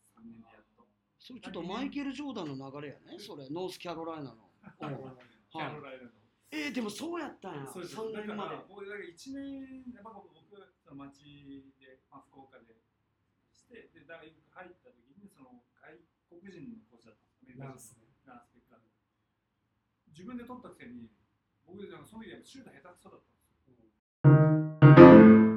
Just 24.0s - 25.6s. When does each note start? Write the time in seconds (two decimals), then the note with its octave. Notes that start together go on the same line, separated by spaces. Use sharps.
24.24 D#3
24.82 D#3
24.96 F2 F3
25.11 A2 A3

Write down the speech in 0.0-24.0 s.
ます。3年でやっと。それちょっとマイケル・ジョーダンの流れやね。それノースキャロライナの。うんキャロライナのえー、でもそうやったんや。そうです。3だか年までら僕だから1年やっぱ僕 その町で、まあ、福岡でしてで大学入った時にその外国人のコーチだったんですアメリカ人のスペッカーで自分で取ったくせに僕なんかその時はシュート下手くそだったんですよ。